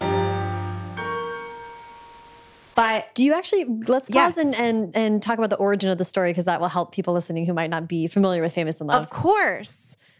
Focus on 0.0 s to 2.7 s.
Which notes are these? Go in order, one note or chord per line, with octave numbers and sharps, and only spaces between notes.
G2 F3 G4 A#5
A#4 C#6 G6 C#7